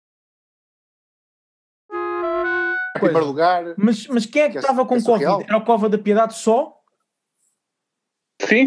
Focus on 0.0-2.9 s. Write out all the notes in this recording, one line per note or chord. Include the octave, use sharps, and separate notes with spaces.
F4 G#4
E5
F#5